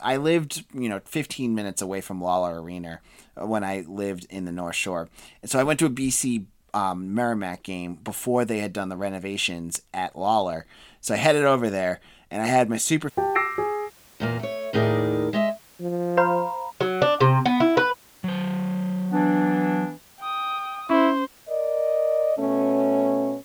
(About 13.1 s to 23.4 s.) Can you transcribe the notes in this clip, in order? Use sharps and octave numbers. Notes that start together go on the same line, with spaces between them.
G4 G5 A5
D6 E6 A#6 C7 D7
G#4
E2 A#2 A#3
A3 C#5
D#2 A2 D#4 G#4 A#4 D5
G#3 D#5 E5
F3
C5 F5 A#5 B5
F#3
D4
C3
B3
E4
B4
F#3 C5
E3 B3 D4
G5 D#6
C#4 E4 C5
A#4 D5 D#5
B2 A3 C#4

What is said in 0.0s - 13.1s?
I lived, you know, 15 minutes away from Lawler Arena uh, when I lived in the North Shore. And so I went to a BC um, Merrimack game before they had done the renovations at Lawler. So I headed over there and I had my super